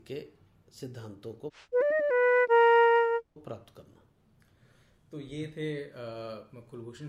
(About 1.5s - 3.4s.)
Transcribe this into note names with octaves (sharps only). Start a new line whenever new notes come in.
B4
D5
D#5
D5
B4
A#4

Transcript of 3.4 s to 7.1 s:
प्राप्त करना। तो ये थे कुलभूषण